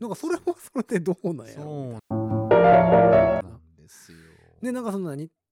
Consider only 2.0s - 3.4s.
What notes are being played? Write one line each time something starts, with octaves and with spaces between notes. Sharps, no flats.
A2
A2
F3 A#4 D5
F5
F3 C#5 E5
A2 A#4 D5
A2 C#5 E5